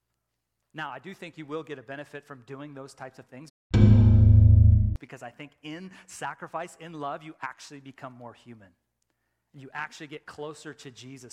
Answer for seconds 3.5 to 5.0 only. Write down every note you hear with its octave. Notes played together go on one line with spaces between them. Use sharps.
D#1 G#2